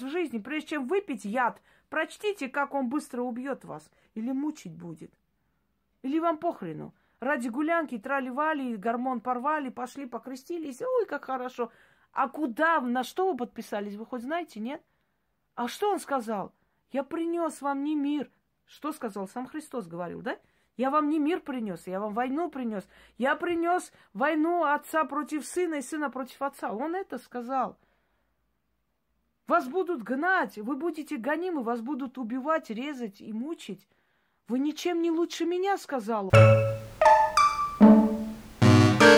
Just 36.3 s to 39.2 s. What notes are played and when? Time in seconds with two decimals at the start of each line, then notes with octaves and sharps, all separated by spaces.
36.33 A2 C#5 E6
37.01 D#5 A5
37.37 D6
37.81 G#3 A3 D4
38.62 G#2 B2
39.00 A3 D4 A#4 D6 G6 G#6